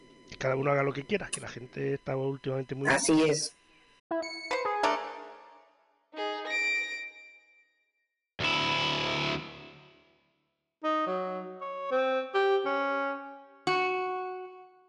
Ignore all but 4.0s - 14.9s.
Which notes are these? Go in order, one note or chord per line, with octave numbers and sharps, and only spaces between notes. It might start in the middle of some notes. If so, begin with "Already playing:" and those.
E4
C#7
B4 C5
G#4
A3 D4 A#4
D#4 G#4
A#6 D7
D2 E4
D#4
F#3
C#5
C4
G4
C#4
F#4